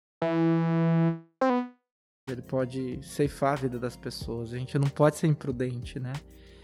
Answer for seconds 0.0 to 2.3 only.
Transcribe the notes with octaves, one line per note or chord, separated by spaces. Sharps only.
E3
C4
B3